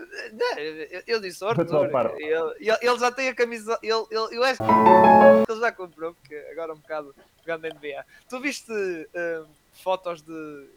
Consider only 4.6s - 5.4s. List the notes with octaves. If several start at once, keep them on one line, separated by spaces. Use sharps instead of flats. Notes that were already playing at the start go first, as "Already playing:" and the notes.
Already playing: A2
A3 B5
F#3 A5
A3 G#5
A3 C#5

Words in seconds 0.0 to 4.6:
Não, eu, eu disse Arthur, ele, ele, já tem a camisa, ele, ele, eu acho